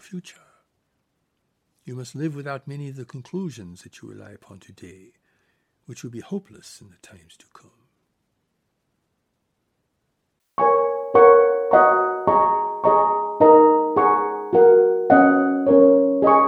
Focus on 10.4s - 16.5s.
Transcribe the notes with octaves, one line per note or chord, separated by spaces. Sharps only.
A#4 C#5 G#5 C#6
A#4 C#5 F#5 C#6
F#4 D#5 F#5 A#5 C#6
G#4 D#5 A#5 C#6
G#4 D#5 A#5 C#6
D#4 A#4 D#5 A#5
G#4 F#5 A#5 C#6
F#4 A#4 F#5
C#4 F#4 D#5 F#5
C#4 A#4 C#5
G#4 D#5 G#5 C#6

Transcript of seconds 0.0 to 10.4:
future. You must live without many of the conclusions that you rely upon today, which will be hopeless in the times to come.